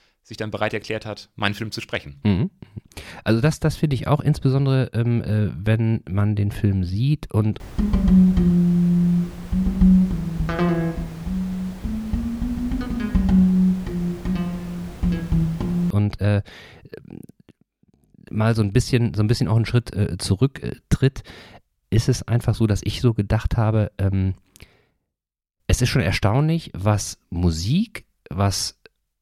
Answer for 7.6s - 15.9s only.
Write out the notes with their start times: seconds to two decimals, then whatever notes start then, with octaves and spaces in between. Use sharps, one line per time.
7.78 G#3
7.93 G3
8.08 F#3
8.37 F3
9.52 F#3
9.66 G3
9.81 F#3
10.11 E3
10.40 D#3
10.49 E3
10.59 F3
10.68 E3
10.97 E3
11.26 F#3
11.84 A3
12.13 A#3
12.42 B3
12.57 B3
12.71 C4
12.81 B3
12.90 A#3
13.00 G#3
13.15 G3
13.29 F#3
13.86 F3
14.25 F#3
14.35 F3
15.03 F3
15.12 E3
15.32 E3
15.60 F3